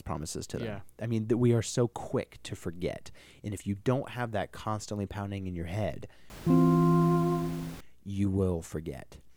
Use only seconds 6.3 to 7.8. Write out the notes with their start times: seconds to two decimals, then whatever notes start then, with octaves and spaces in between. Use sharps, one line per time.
6.47 E3 C4 F4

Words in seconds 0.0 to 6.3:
promises to them. Yeah. I mean, that we are so quick to forget. And if you don't have that constantly pounding in your head,